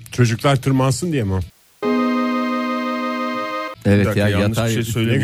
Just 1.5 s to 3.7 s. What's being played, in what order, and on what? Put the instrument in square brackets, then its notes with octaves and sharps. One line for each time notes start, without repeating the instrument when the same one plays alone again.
[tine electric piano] B3 G#4 [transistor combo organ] D#4 C5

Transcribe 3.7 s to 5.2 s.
Evet dakika, ya yanlış yatay. bir şey Ne söylemeyeyim.